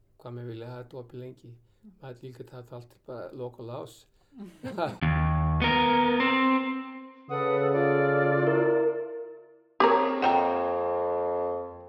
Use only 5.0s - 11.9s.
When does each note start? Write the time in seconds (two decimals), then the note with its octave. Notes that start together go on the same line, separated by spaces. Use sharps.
5.02 D#2
5.62 B3 A#4
6.20 C4
7.30 C#3 A4 B4 F#5 D#6
7.73 F4 A4 D5
8.43 E4 A#4
9.80 A#3 C4 G4 G#4 A#4 C#5
10.22 F2 F#5 G5 A#5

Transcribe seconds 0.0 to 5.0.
hvað með vilja hafa þetta opið lengi. Maður er líka það allt til bara lok og lás.